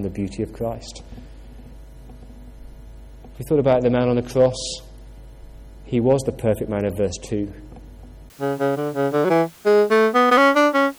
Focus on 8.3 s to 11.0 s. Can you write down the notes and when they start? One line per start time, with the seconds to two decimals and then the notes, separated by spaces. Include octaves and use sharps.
8.41 C#3
8.59 C#3
8.77 D3
8.95 C#3
9.12 D3
9.24 F#3
9.30 E3
9.66 G#3
9.91 A3
10.14 B3
10.31 B3
10.38 C#4
10.55 D4
10.74 C#4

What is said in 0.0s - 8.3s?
the beauty of Christ. You thought about the man on the cross? He was the perfect man of verse 2.